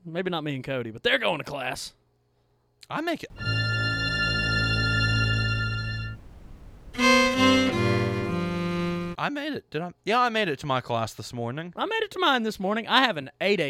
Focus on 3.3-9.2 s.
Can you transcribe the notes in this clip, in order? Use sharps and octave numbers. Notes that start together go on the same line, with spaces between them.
A1 F6 A6
B3 C5
G2 C4 C5
G2 A#2 F4
F3